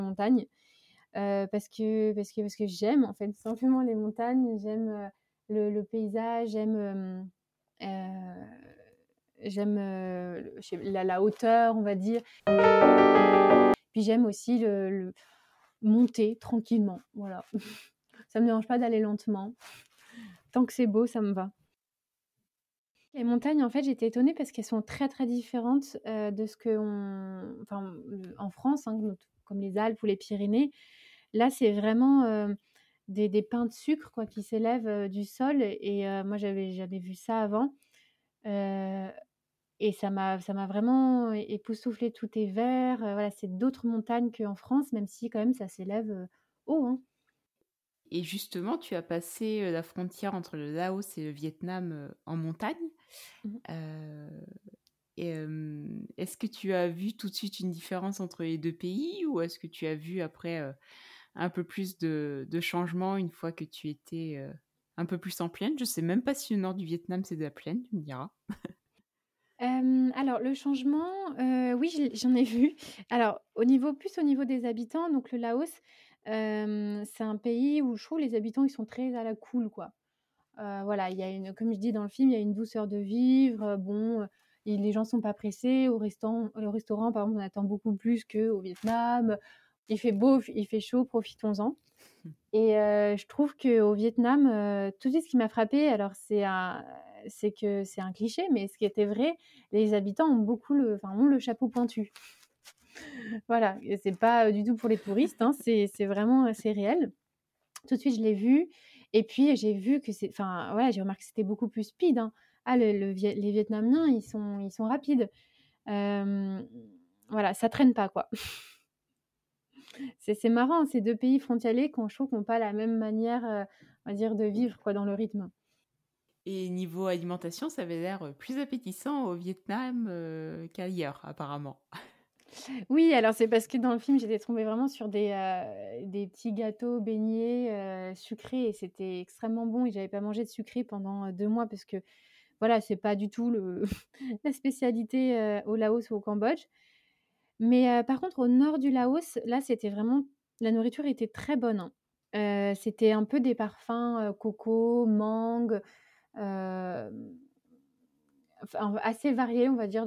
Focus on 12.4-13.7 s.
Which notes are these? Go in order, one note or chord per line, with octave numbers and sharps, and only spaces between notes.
G3 D#5
A#4
A4
B3 D4 F#4 G4
G4
G3 G#4
G4
B3 D4 F#4 G4